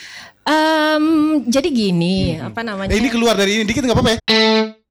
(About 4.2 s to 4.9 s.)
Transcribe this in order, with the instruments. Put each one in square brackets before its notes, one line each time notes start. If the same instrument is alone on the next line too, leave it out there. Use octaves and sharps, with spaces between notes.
[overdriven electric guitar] A3